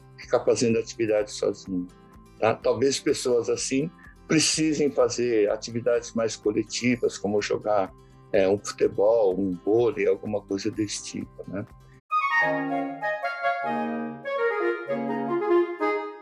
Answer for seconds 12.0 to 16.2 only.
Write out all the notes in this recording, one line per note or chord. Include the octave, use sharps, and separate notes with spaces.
D#6
C#6
A#5
F2 D#3 C#4 D#5 G#5
C#5 F5
D#5 G#5
C#5 F5
C#5 F5
D#2 C#3 A#3 D#4 D#5 G#5
C#5
A#4
G#4
F4 A#4
C#2 C#3 A#3 C#4 G#4 C#5
D#4 G#4
F4
G#4
F4
D#4 G#4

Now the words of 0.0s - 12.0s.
ficar fazendo atividade sozinho, tá? Talvez pessoas assim precisem fazer atividades mais coletivas, como jogar é, um futebol, um vôlei, alguma coisa desse tipo, né?